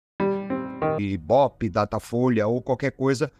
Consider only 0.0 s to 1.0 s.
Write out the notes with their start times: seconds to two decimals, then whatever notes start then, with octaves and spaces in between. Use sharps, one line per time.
0.20 G3
0.50 C4
0.82 D#3